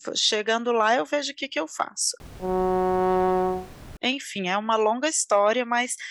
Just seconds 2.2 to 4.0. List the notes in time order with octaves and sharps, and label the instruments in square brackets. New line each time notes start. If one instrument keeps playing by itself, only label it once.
[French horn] F#3